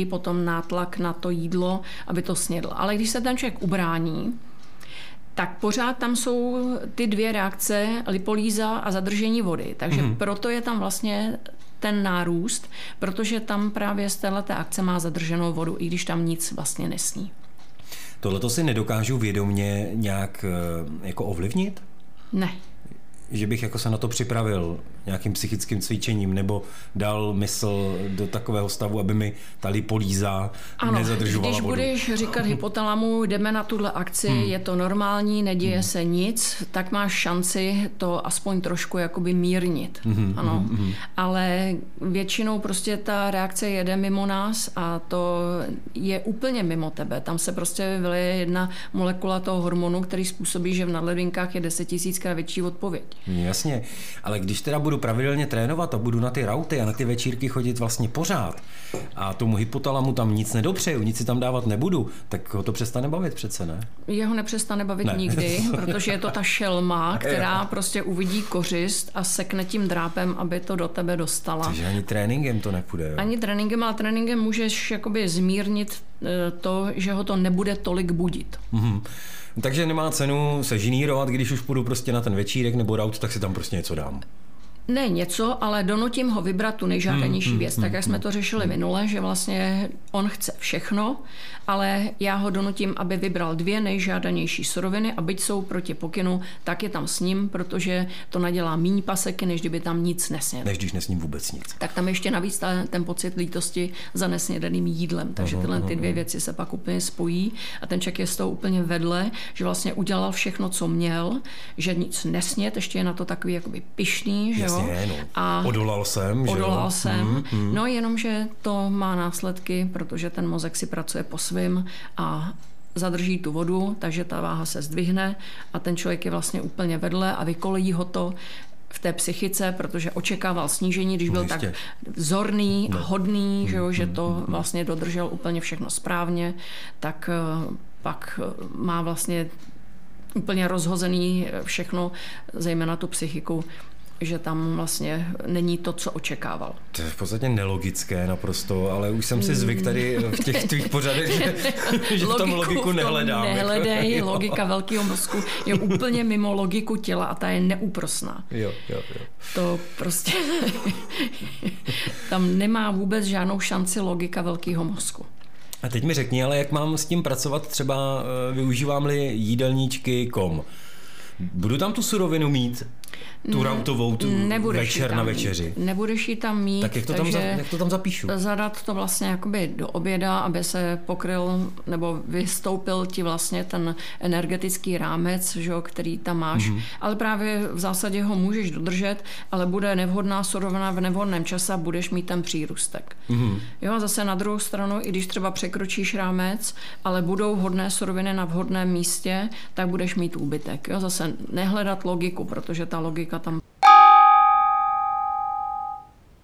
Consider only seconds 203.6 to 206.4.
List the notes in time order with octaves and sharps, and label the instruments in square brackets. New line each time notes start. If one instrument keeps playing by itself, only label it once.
[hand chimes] G5 G#5 D#6